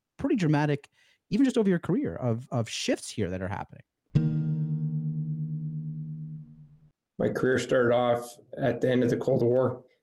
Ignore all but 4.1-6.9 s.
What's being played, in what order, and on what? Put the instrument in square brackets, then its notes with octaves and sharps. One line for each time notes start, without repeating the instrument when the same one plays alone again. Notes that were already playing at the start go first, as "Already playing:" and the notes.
[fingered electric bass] D3 D#3 A#3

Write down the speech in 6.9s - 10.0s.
my career started off at the end of the Cold War.